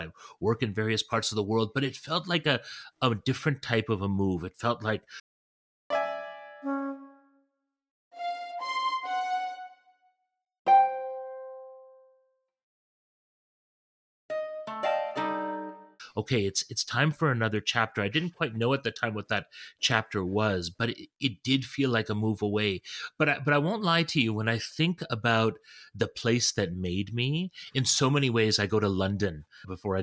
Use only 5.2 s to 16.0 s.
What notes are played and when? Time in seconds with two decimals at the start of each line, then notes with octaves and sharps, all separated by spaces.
5.90 D5 E5 G#5
6.63 C#4
8.16 F5
8.61 C6
9.05 F#5
10.66 C5 G5
14.30 D#5
14.67 A3
14.83 D5 D#5 F5 G5 A5
15.16 G3 D#4 A4 D5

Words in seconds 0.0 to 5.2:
I work in various parts of the world, but it felt like a, a different type of a move. It felt like,